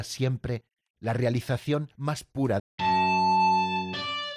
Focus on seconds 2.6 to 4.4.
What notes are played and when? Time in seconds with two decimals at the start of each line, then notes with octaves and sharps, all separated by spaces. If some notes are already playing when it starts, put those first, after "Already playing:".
2.80 F#2 A5
3.94 D5